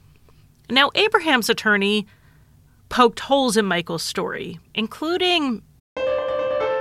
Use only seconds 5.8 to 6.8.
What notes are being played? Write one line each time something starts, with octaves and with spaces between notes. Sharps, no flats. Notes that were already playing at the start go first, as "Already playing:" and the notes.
C5
D5
C5
D5
C5
D5
A4 C5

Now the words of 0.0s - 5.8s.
Now, Abraham's attorney poked holes in Michael's story, including